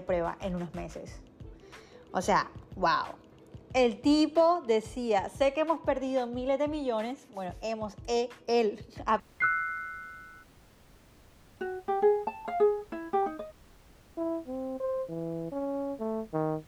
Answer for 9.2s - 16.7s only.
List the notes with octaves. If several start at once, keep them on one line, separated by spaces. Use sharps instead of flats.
E6 F#6 C7
F#4
G4
G#4
A5
F5
G#4
E4
G4
D#4
D#5
E4
C4
C5
E3
C#4
A3
D#3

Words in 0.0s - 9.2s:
prueba en unos meses. O sea, wow. El tipo decía, sé que hemos perdido miles de millones, bueno, hemos, eh, él ha